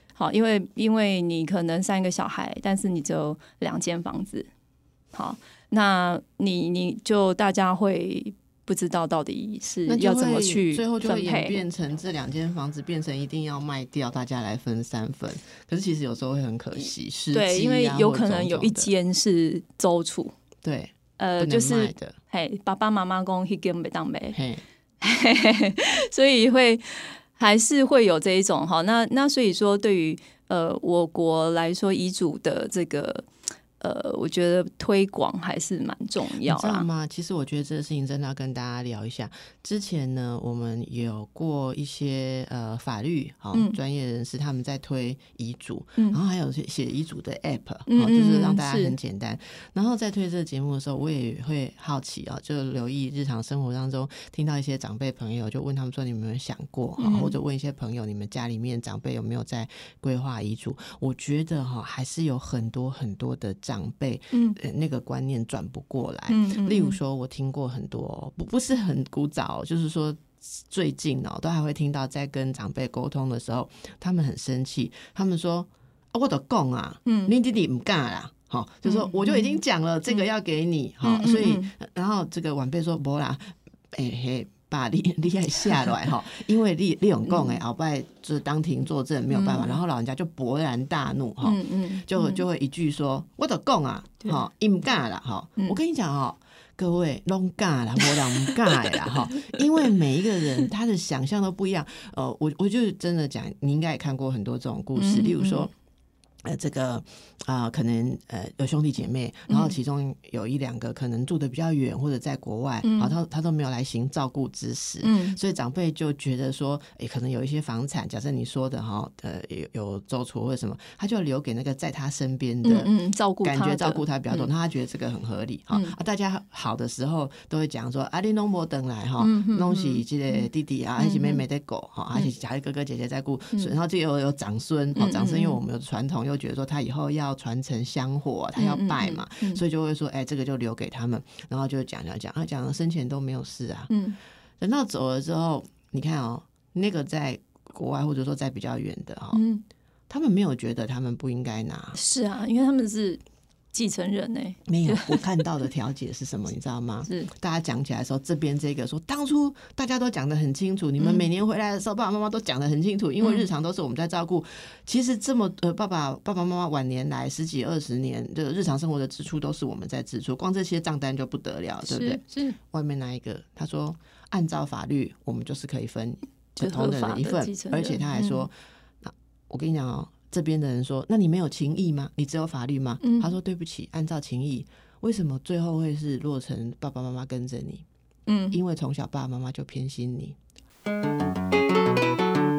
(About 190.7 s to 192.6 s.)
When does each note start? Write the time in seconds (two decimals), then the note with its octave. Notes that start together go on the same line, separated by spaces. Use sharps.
190.86 G#3
191.03 D3
191.20 F#2
191.36 F#2
191.52 C#4 G#4
191.69 F#3
191.75 A4
191.86 B2
191.97 B4
192.02 E4
192.19 F#3 A4
192.35 D3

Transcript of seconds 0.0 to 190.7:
好，因为因为你可能三个小孩，但是你只有两间房子，好。那你你就大家会不知道到底是要怎么去最后就会演变成这两间房子变成一定要卖掉，大家来分三份。可是其实有时候会很可惜，是对，因为有可能有一间是租处，对，呃，就是嘿，爸爸妈妈公一间没当没，嘿，所以会还是会有这一种哈。那那所以说，对于呃我国来说，遗嘱的这个。呃，我觉得推广还是蛮重要，知道吗？其实我觉得这个事情真的要跟大家聊一下。之前呢，我们有过一些呃法律好专业人士他们在推遗嘱，然后还有写遗嘱的 app，好就是让大家很简单。然后在推这个节目的时候，我也会好奇啊，就留意日常生活当中听到一些长辈朋友，就问他们说：“你们有没有想过？”哈，或者问一些朋友：“你们家里面长辈有没有在规划遗嘱？”我觉得哈，还是有很多很多的。长辈，嗯，那个观念转不过来。嗯，例如说，我听过很多，不不是很古早，就是说最近哦，都还会听到在跟长辈沟通的时候，他们很生气，他们说：“我的讲啊，嗯，你弟弟唔干啦，好，就说我就已经讲了，这个要给你，好，所以然后这个晚辈说不啦，哎嘿。”把你你也下来哈， 因为你你永共哎，鳌拜就是当庭作证没有办法，然后老人家就勃然大怒哈，就就会一句说：“我的供啊，哈，唔干了哈。”我跟你讲哦，各位拢干了，我讲唔干了哈，因为每一个人他的想象都不一样。呃，我我就真的讲，你应该也看过很多这种故事，例如说。呃，这个啊，可能呃有兄弟姐妹，然后其中有一两个可能住的比较远，或者在国外，好，他他都没有来行照顾之时，嗯，所以长辈就觉得说，诶，可能有一些房产，假设你说的哈，呃，有有周厨或者什么，他就留给那个在他身边的，嗯，照顾感觉照顾他比较多，那他觉得这个很合理，哈，啊，大家好的时候都会讲说，阿里弄莫等来哈，弄起这个弟弟啊，而且妹妹的狗哈，而且还有哥哥姐姐在顾，然后就有有长孙，哦，长孙因为我们有传统又觉得说他以后要传承香火，他要拜嘛，所以就会说，哎，这个就留给他们，然后就讲讲讲，啊，讲生前都没有事啊，嗯，等到走了之后，你看哦，那个在国外或者说在比较远的哈，嗯，他们没有觉得他们不应该拿，是啊，因为他们是。继承人呢？没有，我看到的调解是什么？你知道吗？是大家讲起来的时候，这边这个说，当初大家都讲的很清楚，你们每年回来的时候，爸爸妈妈都讲的很清楚，因为日常都是我们在照顾。其实这么呃，爸爸爸爸妈妈晚年来十几二十年的日常生活的支出都是我们在支出，光这些账单就不得了，对不对？是外面那一个？他说按照法律，我们就是可以分不同的一份，而且他还说，那我跟你讲哦。这边的人说：“那你没有情义吗？你只有法律吗？”他说：“对不起，按照情义，为什么最后会是落成爸爸妈妈跟着你？嗯，因为从小爸爸妈妈就偏心你，